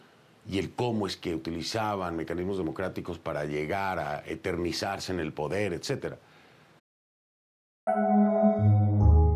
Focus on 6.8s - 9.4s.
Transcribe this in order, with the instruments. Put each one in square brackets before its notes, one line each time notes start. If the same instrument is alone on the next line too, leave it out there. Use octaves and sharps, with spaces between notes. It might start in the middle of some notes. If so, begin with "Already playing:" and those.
[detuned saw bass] G#3 [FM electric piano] E5 F#5
[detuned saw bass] G#2
[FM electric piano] D#2 G#4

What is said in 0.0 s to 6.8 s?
y el cómo es que utilizaban mecanismos democráticos para llegar a eternizarse en el poder, etc.